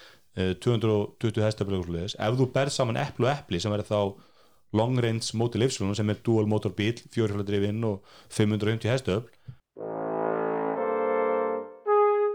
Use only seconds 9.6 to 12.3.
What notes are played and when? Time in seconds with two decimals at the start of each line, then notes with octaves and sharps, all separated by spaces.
9.78 A1
10.75 G2 A#3 A4 C5
11.86 G#4